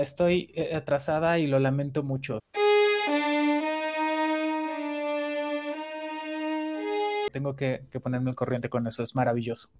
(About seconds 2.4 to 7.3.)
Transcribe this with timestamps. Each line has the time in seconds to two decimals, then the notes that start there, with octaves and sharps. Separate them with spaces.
2.57 G#4
3.11 D4
3.63 D#4
4.69 D4
5.76 D#4
6.81 G#4